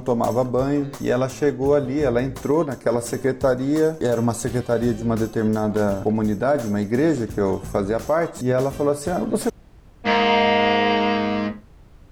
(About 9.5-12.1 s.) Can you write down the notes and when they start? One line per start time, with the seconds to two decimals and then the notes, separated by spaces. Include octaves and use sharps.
10.05 G#2 A#3